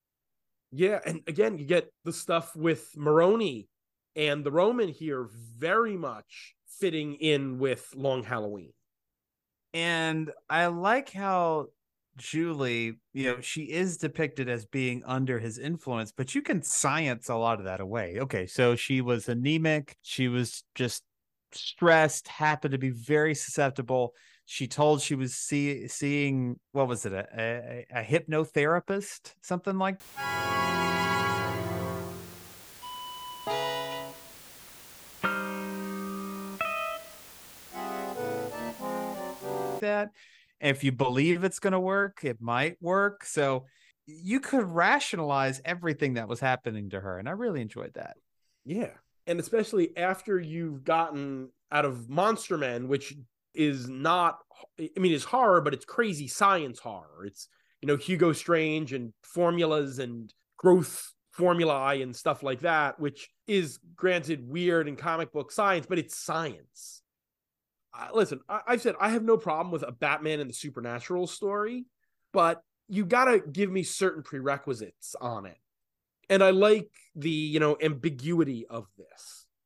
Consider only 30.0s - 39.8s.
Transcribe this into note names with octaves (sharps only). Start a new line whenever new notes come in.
F#2 A2 C3 F3 G#5 B5 C#6 F6
B5
C#3 G#4 B4 E5 A#5
G3 D#4 C5 F6
D#5 E5
G3 C4 F4 G#4 E5 F#5
A2 C#3 B3 A4 B4 F#5
D#2 A#2 D#4 D5 E5 A5
F3 G#3 C4
F#3 C4 D5
C#3 F#3 G3 B3 D4 G4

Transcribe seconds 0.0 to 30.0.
Yeah, and again, you get the stuff with Maroni and the Roman here very much fitting in with Long Halloween. And I like how Julie, you know, she is depicted as being under his influence, but you can science a lot of that away. Okay, so she was anemic, she was just stressed, happened to be very susceptible. She told she was see, seeing what was it, a, a, a hypnotherapist, something like